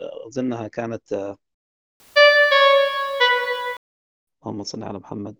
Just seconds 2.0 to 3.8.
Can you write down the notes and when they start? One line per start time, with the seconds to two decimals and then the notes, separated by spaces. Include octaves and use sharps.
2.16 D5
2.51 C#5
3.20 B4